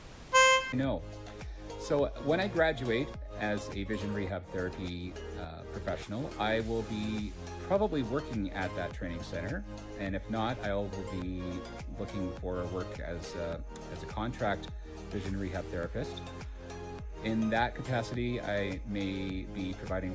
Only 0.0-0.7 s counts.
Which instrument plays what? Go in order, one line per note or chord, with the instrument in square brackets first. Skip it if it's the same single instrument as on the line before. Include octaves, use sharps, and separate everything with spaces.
[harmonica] C5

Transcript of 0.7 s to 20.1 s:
know. So when I graduate as a vision rehab therapy uh, professional, I will be probably working at that training center. And if not, I will be looking for work as a, as a contract vision rehab therapist. In that capacity, I may be providing